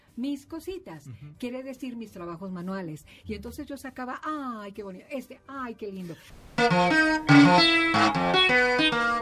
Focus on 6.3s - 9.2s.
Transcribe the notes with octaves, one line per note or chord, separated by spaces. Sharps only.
A#3
F3
D#4
C#3
F3
E4
G#2
F2
F#4
B3
D#4
A#3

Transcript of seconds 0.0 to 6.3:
mis cositas. Quiere decir mis trabajos manuales. Y entonces yo sacaba, ay, qué bonito, este, ay, qué lindo.